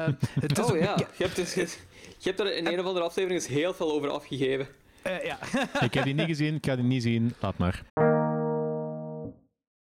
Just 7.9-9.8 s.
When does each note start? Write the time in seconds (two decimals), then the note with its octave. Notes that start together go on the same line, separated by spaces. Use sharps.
7.97 D#3 A#3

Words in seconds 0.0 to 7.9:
het is Oh ja, je hebt, dus, je hebt er in een of andere aflevering eens heel veel over afgegeven. eh, ja. ik heb die niet gezien, ik ga die niet zien, laat maar.